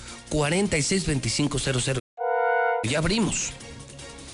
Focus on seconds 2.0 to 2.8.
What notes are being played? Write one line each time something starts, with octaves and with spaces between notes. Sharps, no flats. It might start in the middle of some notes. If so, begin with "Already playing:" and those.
A#4 B4 F5 F#5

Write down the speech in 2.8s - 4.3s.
Ya abrimos.